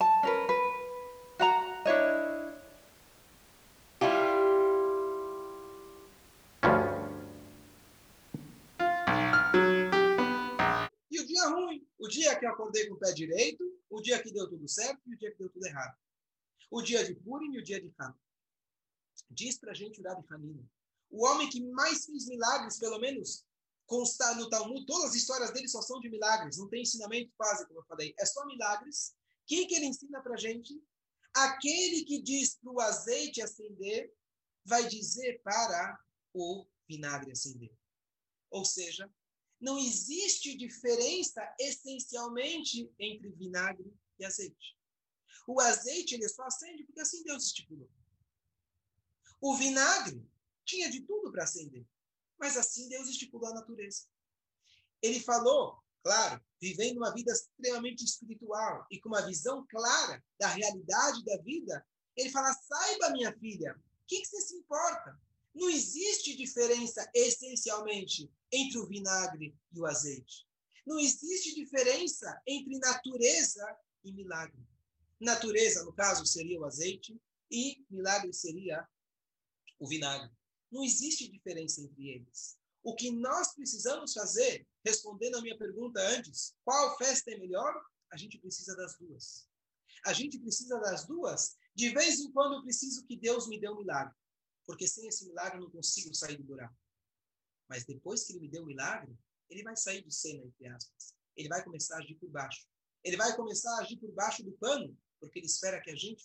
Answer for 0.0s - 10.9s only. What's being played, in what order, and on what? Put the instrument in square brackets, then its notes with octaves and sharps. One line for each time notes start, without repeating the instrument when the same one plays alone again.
[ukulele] A5
C#4 A#4 B4
B4
F#4 F#5 A#5
D4 E4 C#5 D#5
[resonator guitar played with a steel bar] G3 E4 F4 G4
[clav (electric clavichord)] D2 G2 F3 C#4
[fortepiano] F4
B1
F6
F#3
G4
B3
A#1